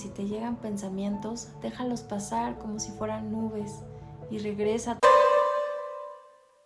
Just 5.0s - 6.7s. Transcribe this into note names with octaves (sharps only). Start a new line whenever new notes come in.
B4 C5 D5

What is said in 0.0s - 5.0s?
Si te llegan pensamientos, déjalos pasar como si fueran nubes y regresa a